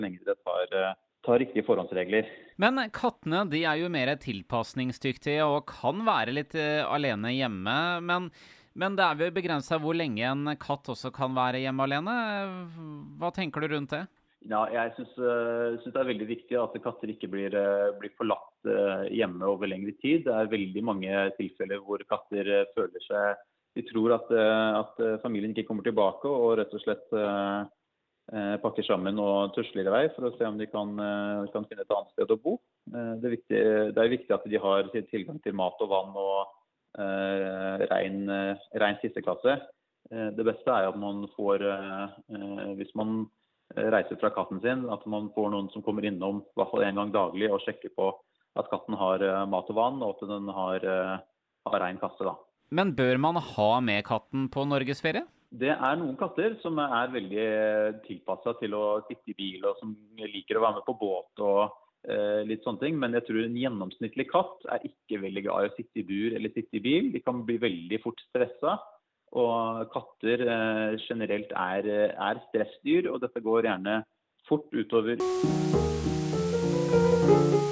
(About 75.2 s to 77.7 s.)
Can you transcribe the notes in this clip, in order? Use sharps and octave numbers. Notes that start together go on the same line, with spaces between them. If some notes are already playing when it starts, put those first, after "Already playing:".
Already playing: F#4
D#3 F#3
D#2 G#4
D#3 F#3
F2 A4
A#4
D3 F3
B4
B4
F2 A#4
B4
A#4
D3 F3
G#4
A4
G#4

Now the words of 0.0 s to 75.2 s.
lenge de tar, eh, tar riktige forhåndsregler. Men kattene de er jo mer tilpasningsdyktige og kan være litt eh, alene hjemme. Men men det er vel begrensa hvor lenge en katt også kan være hjemme alene. Hva tenker du rundt det? Ja, jeg syns, det er veldig viktig at katter ikke blir, blir forlatt hjemme over lengre tid. Det er veldig mange tilfeller hvor katter føler seg De tror at, at, familien ikke kommer tilbake og rett og slett pakker sammen og tusler i vei for å se om de kan, kan finne et annet sted å bo. Det er, viktig, det er viktig at de har tilgang til mat og vann og Eh, rein, eh, rein sisteklasse. Eh, det beste er at man får, hvis man reiser fra katten sin, at man får noen som kommer innom i hvert fall en gang daglig og sjekker på at katten har mat og vann, og at den har, har rein kasse. da. Men bør man ha med katten på norgesferie? Det er noen katter som er veldig tilpassa til å sitte i bil, og som liker å være med på båt og Eh, litt sånne ting. Men jeg tror en gjennomsnittlig katt er ikke veldig glad i å sitte i bur eller sitte i bil. De kan bli veldig fort stressa. Og katter eh, generelt er, er, stressdyr, og dette går gjerne fort utover